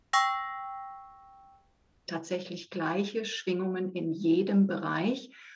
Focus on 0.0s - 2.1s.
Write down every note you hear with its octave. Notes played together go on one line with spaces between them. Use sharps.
G5 C#6 E6 A#6